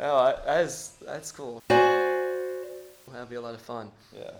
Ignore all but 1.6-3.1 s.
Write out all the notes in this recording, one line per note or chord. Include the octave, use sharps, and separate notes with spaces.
F#4 C5 D5 G#5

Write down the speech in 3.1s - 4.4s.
That'll be a lot of fun. Yeah.